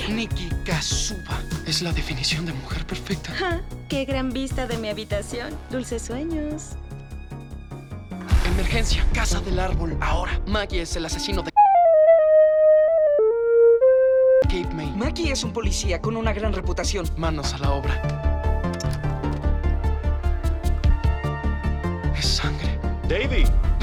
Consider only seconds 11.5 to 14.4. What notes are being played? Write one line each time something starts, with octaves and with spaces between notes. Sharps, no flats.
G#5
G5
F5
E5
D#5
E5
D#5
E5
D#5
D5
A4
A#4
C5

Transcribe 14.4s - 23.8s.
Cape May. Mackie es un policía con una gran reputación. Manos a la obra. Davy.